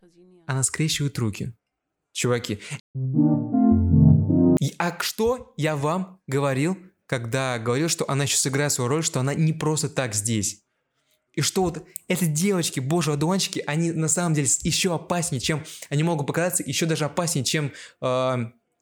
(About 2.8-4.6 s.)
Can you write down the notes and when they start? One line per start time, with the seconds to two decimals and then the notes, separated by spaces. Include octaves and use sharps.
2.95 C3
3.13 D#3 A#3 D4
3.33 A#2
3.52 A3 C4 F4
3.71 F2
3.89 C3 D#3 A3
4.09 G2
4.28 D3 F3 C4 D#4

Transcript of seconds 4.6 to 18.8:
а что я вам говорил, когда говорил, что она еще сыграет свою роль, что она не просто так здесь? И что вот эти девочки, боже, одуванчики, они на самом деле еще опаснее, чем... Они могут показаться еще даже опаснее, чем, э,